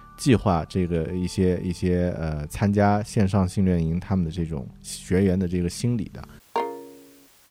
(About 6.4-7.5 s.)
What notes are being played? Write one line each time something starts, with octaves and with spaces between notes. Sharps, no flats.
C#3 F4 A#4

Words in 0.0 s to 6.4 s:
计划这个一些一些呃参加线上训练营他们的这种学员的这个心理的。